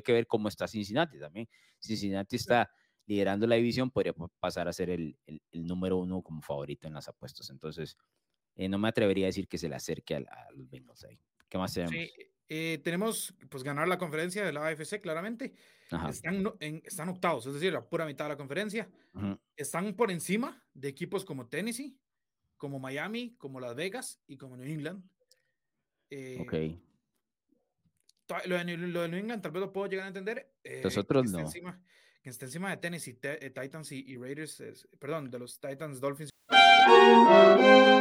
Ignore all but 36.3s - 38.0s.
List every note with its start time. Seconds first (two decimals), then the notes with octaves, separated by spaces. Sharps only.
36.52 F5 G5
36.87 A#3 F#4 G4 G#5 A#5
37.27 F3 G3 F#4 E5
37.60 G#3 C4 C5 G5 C6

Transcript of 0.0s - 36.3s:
que ver cómo está Cincinnati también. Cincinnati está liderando la división, podría pasar a ser el, el, número uno como favorito en las apuestas. Entonces, eh, no me atrevería a decir que se le acerque a, los Bengals ahí. ¿Qué más tenemos? Sí, eh, tenemos pues ganar la conferencia de la AFC, claramente. Están, en, están octavos, es decir, la pura mitad de la conferencia. Están por encima de equipos como Tennessee, como Miami, como Las Vegas y como New England. Eh, ok. lo de, New England tal vez lo puedo llegar a entender. Eh, Los otros no. Encima, que esté encima de Tennessee, eh, Titans y, Raiders, perdón, de los Titans, Dolphins